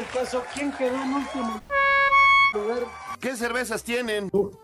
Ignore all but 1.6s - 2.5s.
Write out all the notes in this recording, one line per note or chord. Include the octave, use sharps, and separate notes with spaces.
C#5
C#6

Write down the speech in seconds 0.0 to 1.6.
caso, ¿quién quedó en último